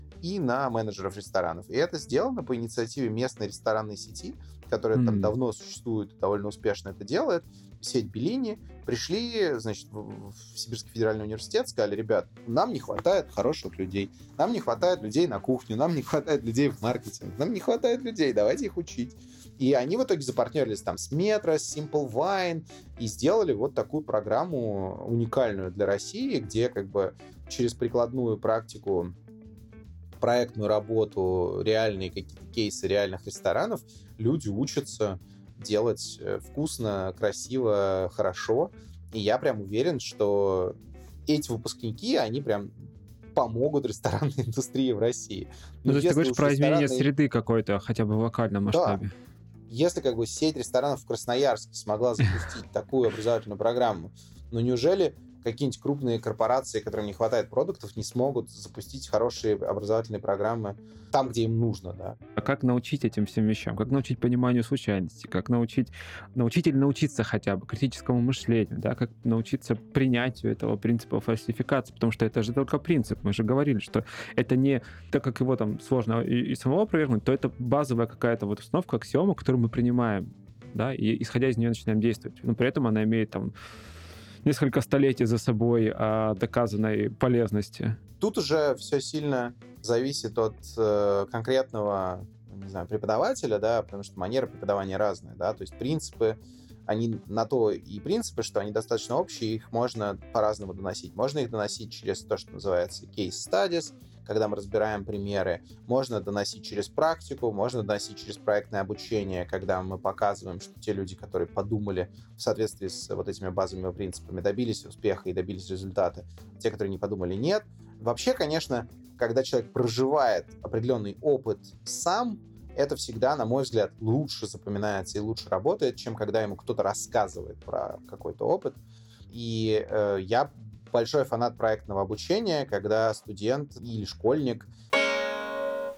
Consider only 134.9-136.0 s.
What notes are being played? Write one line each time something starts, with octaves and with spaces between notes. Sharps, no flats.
G#3 A#3 C#4 C#5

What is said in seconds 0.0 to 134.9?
и на менеджеров ресторанов. И это сделано по инициативе местной ресторанной сети, которая mm. там давно существует, довольно успешно это делает. Сеть Беллини пришли, значит, в Сибирский федеральный университет, сказали, ребят, нам не хватает хороших людей, нам не хватает людей на кухню, нам не хватает людей в маркетинг, нам не хватает людей, давайте их учить. И они в итоге запартнерились там с Metro, с Simple Wine и сделали вот такую программу уникальную для России, где как бы через прикладную практику проектную работу, реальные какие-то кейсы реальных ресторанов, люди учатся делать э, вкусно, красиво, хорошо. И я прям уверен, что эти выпускники, они прям помогут ресторанной индустрии в России. Ну, то есть ты говоришь про рестораны... изменение среды какой-то, хотя бы в локальном масштабе. Да. Если как бы сеть ресторанов в Красноярске смогла запустить такую образовательную программу, ну неужели какие-нибудь крупные корпорации, которым не хватает продуктов, не смогут запустить хорошие образовательные программы там, где им нужно, да. А как научить этим всем вещам? Как научить пониманию случайности? Как научить, научить или научиться хотя бы критическому мышлению, да? Как научиться принятию этого принципа фальсификации? Потому что это же только принцип. Мы же говорили, что это не, так как его там сложно и, и самого опровергнуть, то это базовая какая-то вот установка, аксиома, которую мы принимаем, да, и исходя из нее начинаем действовать. Но при этом она имеет там несколько столетий за собой о доказанной полезности. Тут уже все сильно зависит от э, конкретного не знаю, преподавателя, да, потому что манеры преподавания разные, да, то есть принципы, они на то и принципы, что они достаточно общие, их можно по-разному доносить. Можно их доносить через то, что называется case studies, когда мы разбираем примеры. Можно доносить через практику, можно доносить через проектное обучение, когда мы показываем, что те люди, которые подумали в соответствии с вот этими базовыми принципами, добились успеха и добились результата. Те, которые не подумали, нет. Вообще, конечно, когда человек проживает определенный опыт сам, это всегда, на мой взгляд, лучше запоминается и лучше работает, чем когда ему кто-то рассказывает про какой-то опыт. И э, я большой фанат проектного обучения, когда студент или школьник